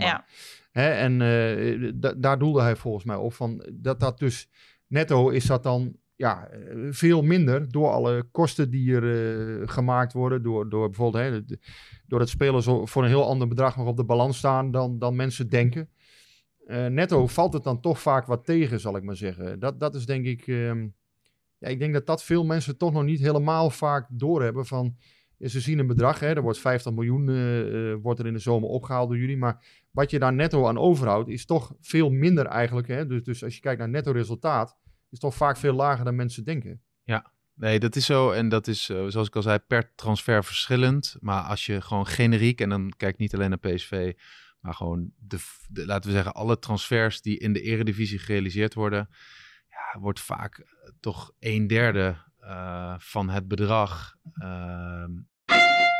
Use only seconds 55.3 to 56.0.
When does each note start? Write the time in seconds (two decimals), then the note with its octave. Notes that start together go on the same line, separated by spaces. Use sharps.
55.49 F5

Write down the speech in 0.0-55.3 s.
ja. Hè, en eh, da- daar doelde hij volgens mij op van dat dat dus netto is dat dan ja, veel minder door alle kosten die er eh, gemaakt worden. Door, door bijvoorbeeld hè, de- door dat spelers voor een heel ander bedrag nog op de balans staan dan, dan mensen denken. Eh, netto valt het dan toch vaak wat tegen, zal ik maar zeggen. Dat, dat is denk ik. ehm, ja, ik denk dat dat veel mensen toch nog niet helemaal vaak doorhebben van... ja, Ze zien een bedrag, hè, er wordt 50 miljoen eh, eh, wordt er in de zomer opgehaald door jullie. Maar wat je daar netto aan overhoudt, is toch veel minder eigenlijk. Hè? Dus, dus als je kijkt naar netto resultaat, is toch vaak veel lager dan mensen denken. Nee, dat is zo. En dat is, eh, zoals ik al zei, per transfer verschillend. Maar als je gewoon generiek, en dan kijk niet alleen naar PSV, maar gewoon, de, laten we zeggen, alle transfers die in de eredivisie gerealiseerd worden, ja, wordt vaak toch een derde eh, van het bedrag ehm,